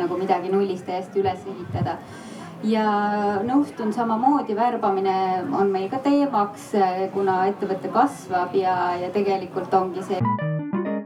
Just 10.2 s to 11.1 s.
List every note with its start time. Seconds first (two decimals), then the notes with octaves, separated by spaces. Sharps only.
10.21 A#2 G#3 B5
10.39 D#3 D5
10.59 D4
10.73 G3 F4 F#4
10.85 G#3 C#4 G#4 A#4 D5 D#5